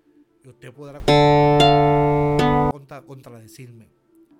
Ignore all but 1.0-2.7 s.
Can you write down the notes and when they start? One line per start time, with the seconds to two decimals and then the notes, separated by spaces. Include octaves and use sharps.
1.08 D3
1.60 F5
2.39 B3